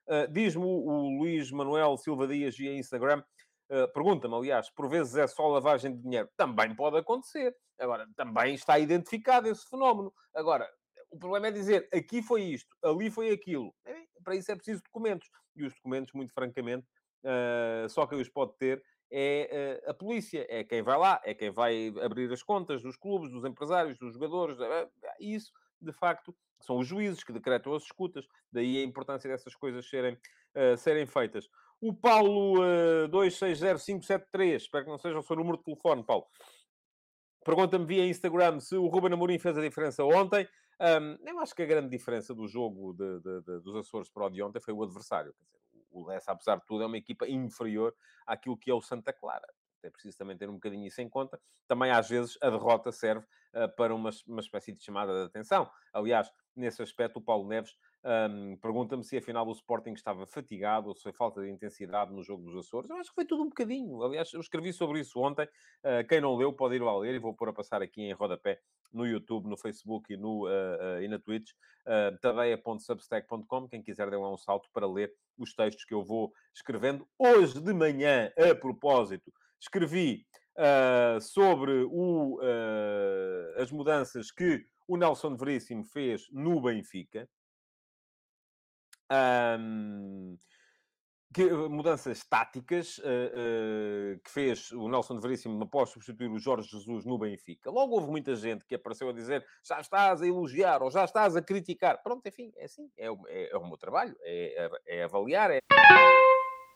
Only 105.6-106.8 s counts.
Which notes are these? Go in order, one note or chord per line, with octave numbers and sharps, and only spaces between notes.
C#5
A5
G#5
F#4
C5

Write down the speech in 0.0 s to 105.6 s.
Uh, Diz-me o, o Luís Manuel Silva Dias via Instagram Uh, Pergunta-me, aliás, por vezes é só lavagem de dinheiro. Também pode acontecer. Agora, também está identificado esse fenómeno. Agora, o problema é dizer aqui foi isto, ali foi aquilo. É, para isso é preciso documentos. E os documentos, muito francamente, uh, só quem os pode ter é uh, a polícia. É quem vai lá, é quem vai abrir as contas dos clubes, dos empresários, dos jogadores. Isso, de facto, são os juízes que decretam as escutas. Daí a importância dessas coisas serem, serem feitas. O Paulo uh, 260573, espero que não seja o seu número de telefone, Paulo. Pergunta-me via Instagram se o Ruben Amorim fez a diferença ontem. Um, eu acho que a grande diferença do jogo de, de, de, dos Açores para o de ontem foi o adversário. Dizer, o Lessa, apesar de tudo, é uma equipa inferior àquilo que é o Santa Clara. É preciso também ter um bocadinho isso em conta. Também, às vezes, a derrota serve uh, para uma, uma espécie de chamada de atenção. Aliás, nesse aspecto, o Paulo Neves um, Pergunta-me se afinal o Sporting estava fatigado ou se foi falta de intensidade no jogo dos Açores. Eu acho que foi tudo um bocadinho. Aliás, eu escrevi sobre isso ontem. Uh, quem não leu pode ir lá ler e vou pôr a passar aqui em rodapé no YouTube, no Facebook e, no, uh, uh, e na Twitch. Uh, tadeia.substack.com. Quem quiser dar um salto para ler os textos que eu vou escrevendo. Hoje de manhã, a propósito, escrevi sobre o, as mudanças que o Nelson Veríssimo fez no Benfica. Um, que, mudanças táticas uh, uh, que fez o Nelson Veríssimo após substituir o Jorge Jesus no Benfica. Logo houve muita gente que apareceu a dizer já estás a elogiar ou já estás a criticar. Pronto, enfim, é assim, é, é, é o meu trabalho, é, é, é avaliar, é